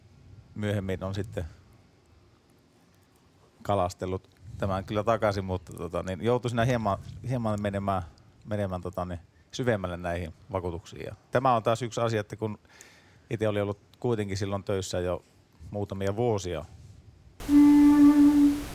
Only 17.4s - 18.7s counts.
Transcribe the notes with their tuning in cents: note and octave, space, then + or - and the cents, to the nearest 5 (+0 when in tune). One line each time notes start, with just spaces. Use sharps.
D4 -15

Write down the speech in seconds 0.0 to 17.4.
myöhemmin on sitten kalastellut tämän kyllä takaisin, mutta tota, niin joutui siinä hieman, hieman menemään, menemään tota, niin syvemmälle näihin vakuutuksiin. Ja tämä on taas yksi asia, että kun itse oli ollut kuitenkin silloin töissä jo muutamia vuosia